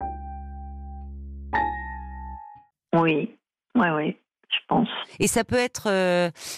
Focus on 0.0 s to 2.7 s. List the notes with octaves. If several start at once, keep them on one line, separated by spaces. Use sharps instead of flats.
C#2 G5
C2 G#5 A5 A#6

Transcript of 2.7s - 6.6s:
Oui, oui, oui, je pense. Et ça peut être euh,